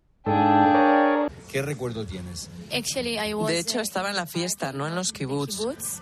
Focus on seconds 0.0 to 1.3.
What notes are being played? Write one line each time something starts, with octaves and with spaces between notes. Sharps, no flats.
G#2 D4 G#4 A4 F5 G5
A#4 C#5 D5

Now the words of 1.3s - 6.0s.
¿Qué recuerdo tienes? De hecho, estaba en la fiesta, no en los kibbutz.